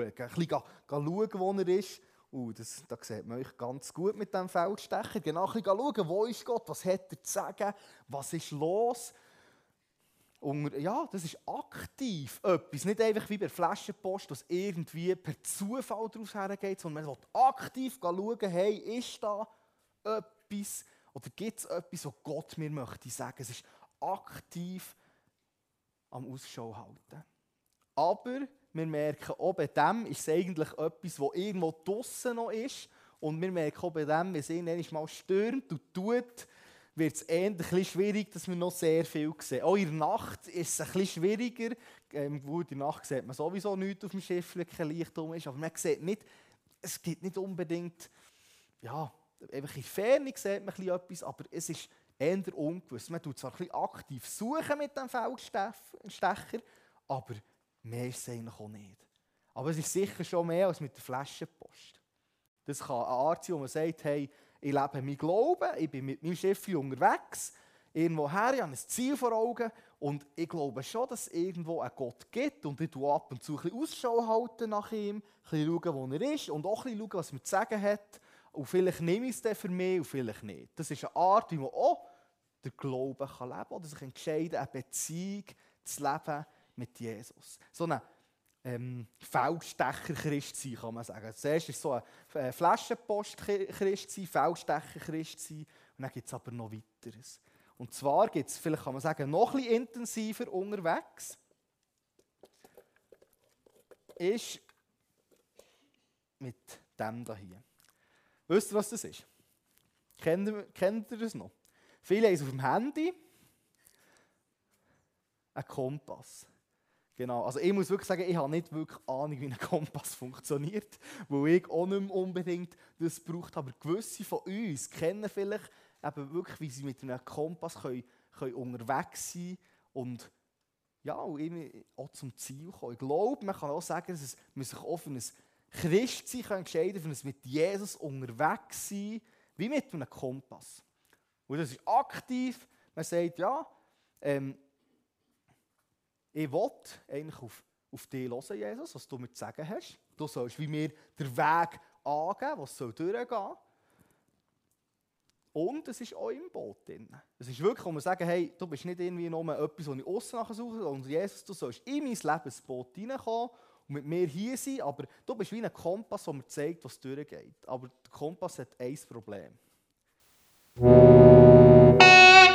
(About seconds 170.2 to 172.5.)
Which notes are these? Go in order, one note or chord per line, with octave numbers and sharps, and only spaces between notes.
D#2 B2
F#4